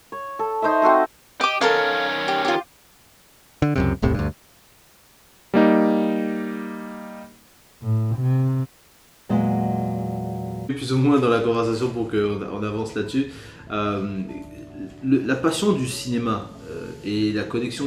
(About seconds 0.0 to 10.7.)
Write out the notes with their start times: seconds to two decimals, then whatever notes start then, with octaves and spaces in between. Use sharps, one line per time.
0.12 C#5
0.39 A4
0.62 D#4 C5 C#5 E5
0.82 C4 F#4 A4 C5
1.41 G4 D#5 D6
1.61 D#3 C#4 A4 A#4 F5
2.28 G4
2.45 F4 G4
3.62 D3
3.76 C#2 F#2 C3
4.02 E1 C2 A2 C3
4.14 D2 G2
5.54 G3 A#3 D#4
7.83 A2
8.16 C3
9.29 E2 A#2 F#3 G#3 D#5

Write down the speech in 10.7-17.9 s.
plus ou moins dans la conversation pour qu'on on avance là-dessus. Euh, la passion du cinéma euh, et la connexion